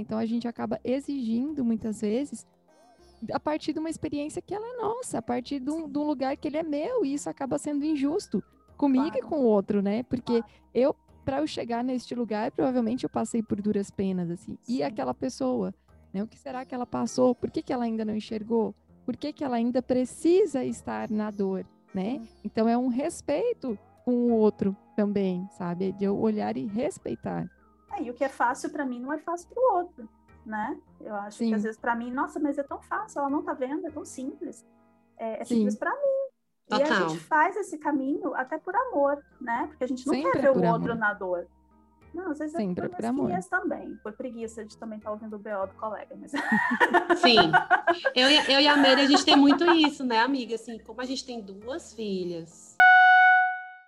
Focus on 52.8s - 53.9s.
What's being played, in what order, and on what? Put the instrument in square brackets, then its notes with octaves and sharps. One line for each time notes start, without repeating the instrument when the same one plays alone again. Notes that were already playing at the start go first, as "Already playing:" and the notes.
Already playing: [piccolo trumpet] F#5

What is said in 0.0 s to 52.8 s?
Então a gente acaba exigindo muitas vezes a partir de uma experiência que ela é nossa, a partir de um, de um lugar que ele é meu, e isso acaba sendo injusto comigo claro. e com o outro, né? Porque claro. eu, para eu chegar neste lugar, provavelmente eu passei por duras penas, assim. Sim. E aquela pessoa, né? O que será que ela passou? Por que, que ela ainda não enxergou? Por que, que ela ainda precisa estar na dor, né? Então é um respeito com o outro também, sabe? De eu olhar e respeitar. É, e o que é fácil para mim não é fácil para o outro, né? Eu acho Sim. que às vezes para mim, nossa, mas é tão fácil, ela não tá vendo, é tão simples. É, é simples para mim, Total. E a gente faz esse caminho até por amor, né? Porque a gente não Sempre quer ver o outro na dor. Não, às vezes é Sempre é por amor. também, por preguiça de também estar tá ouvindo o BO do colega. Mas... Sim, eu, eu e a Mary, a gente tem muito isso, né, amiga? Assim, como a gente tem duas filhas,